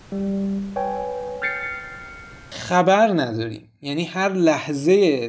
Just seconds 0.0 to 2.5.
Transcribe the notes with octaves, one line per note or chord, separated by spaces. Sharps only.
G3
B4 C#5 G5 G#5
F6 G6 A6 C7 C#7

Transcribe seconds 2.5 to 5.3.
خبر نداریم. یعنی هر لحظه